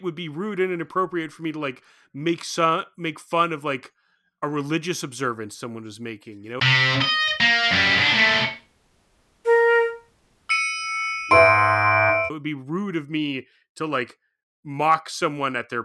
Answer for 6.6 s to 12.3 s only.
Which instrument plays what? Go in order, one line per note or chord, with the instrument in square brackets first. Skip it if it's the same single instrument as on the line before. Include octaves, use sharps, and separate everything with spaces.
[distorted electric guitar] C3
D#5
A#3
F#2 G3
G#2 D4
A#2 A3
[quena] A#4
[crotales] E6 C#7 D#7
[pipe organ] G#2 [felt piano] B4 E5 C6 [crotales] D7